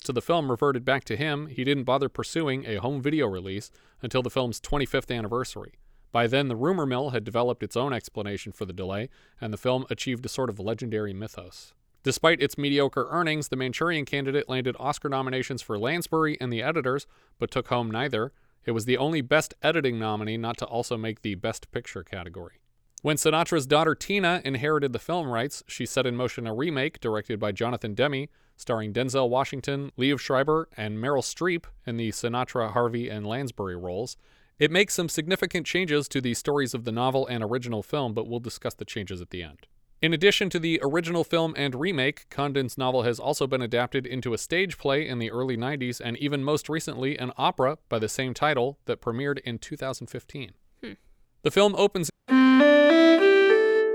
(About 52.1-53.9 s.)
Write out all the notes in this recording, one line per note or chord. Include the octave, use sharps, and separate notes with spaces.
C4
D4
E4
G4
A4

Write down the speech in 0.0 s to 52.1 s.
to the film reverted back to him, he didn't bother pursuing a home video release until the film's 25th anniversary. By then, the rumor mill had developed its own explanation for the delay, and the film achieved a sort of legendary mythos. Despite its mediocre earnings, The Manchurian Candidate landed Oscar nominations for Lansbury and The Editors, but took home neither. It was the only Best Editing nominee not to also make the Best Picture category. When Sinatra's daughter Tina inherited the film rights, she set in motion a remake directed by Jonathan Demme, starring Denzel Washington, Liev Schreiber, and Meryl Streep in the Sinatra, Harvey, and Lansbury roles. It makes some significant changes to the stories of the novel and original film, but we'll discuss the changes at the end. In addition to the original film and remake, Condon's novel has also been adapted into a stage play in the early 90s and even most recently an opera by the same title that premiered in 2015. Hmm. The film opens